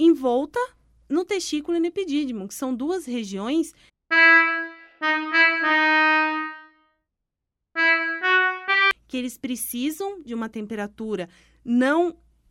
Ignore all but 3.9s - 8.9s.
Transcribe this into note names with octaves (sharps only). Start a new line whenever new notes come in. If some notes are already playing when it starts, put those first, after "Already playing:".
E4
D#4
E4
D#4
E4
F#4
G4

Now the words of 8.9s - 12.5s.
que eles precisam de uma temperatura não